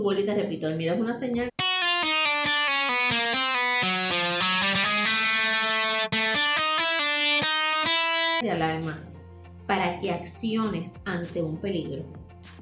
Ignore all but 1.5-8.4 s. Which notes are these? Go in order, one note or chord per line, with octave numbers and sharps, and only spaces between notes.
F#4
F4
D#4
D4
D4
C#4
B3
A#3
C4
B3
F#3
F3
F#3
G3
G3
G#3
A3
A3
D4
D#4
E4
D4
D#4
E4